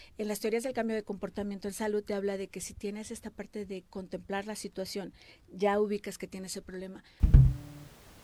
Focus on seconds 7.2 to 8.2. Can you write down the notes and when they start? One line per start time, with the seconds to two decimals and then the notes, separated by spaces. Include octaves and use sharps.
7.23 D#3
7.34 C#3
7.45 D3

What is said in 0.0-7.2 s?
En las teorías del cambio de comportamiento en salud te habla de que si tienes esta parte de contemplar la situación, ya ubicas que tienes ese problema,